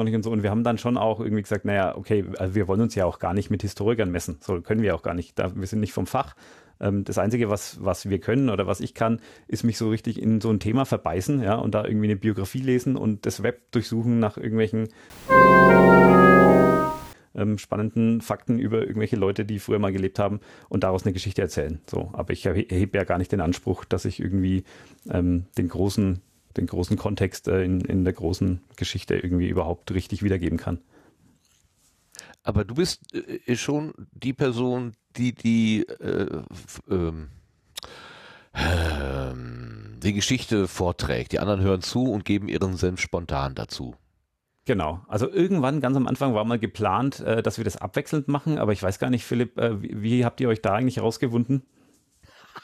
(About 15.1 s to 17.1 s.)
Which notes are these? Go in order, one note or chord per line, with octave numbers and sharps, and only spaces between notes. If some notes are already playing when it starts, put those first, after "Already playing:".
C#2 C3 F#3 C5
A#4
G#4
D#4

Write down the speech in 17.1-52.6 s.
ähm, spannenden Fakten über irgendwelche Leute, die früher mal gelebt haben und daraus eine Geschichte erzählen. So, aber ich erhebe ja gar nicht den Anspruch, dass ich irgendwie ähm, den großen, den großen Kontext äh, in, in der großen Geschichte irgendwie überhaupt richtig wiedergeben kann. Aber du bist äh, schon die Person, die die äh, ähm, ähm, die Geschichte vorträgt. Die anderen hören zu und geben ihren Senf spontan dazu. Genau. Also irgendwann ganz am Anfang war mal geplant, äh, dass wir das abwechselnd machen, aber ich weiß gar nicht, Philipp, äh, wie, wie, habt ihr euch da eigentlich rausgewunden?